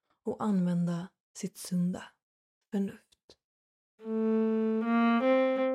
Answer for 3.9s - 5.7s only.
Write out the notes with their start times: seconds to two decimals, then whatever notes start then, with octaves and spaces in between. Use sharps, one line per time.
4.05 A3
4.85 A#3
5.23 C4